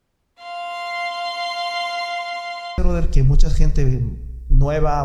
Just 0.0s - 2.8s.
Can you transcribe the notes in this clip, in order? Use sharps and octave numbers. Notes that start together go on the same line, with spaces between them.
F5 C6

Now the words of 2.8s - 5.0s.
brother, que mucha gente nueva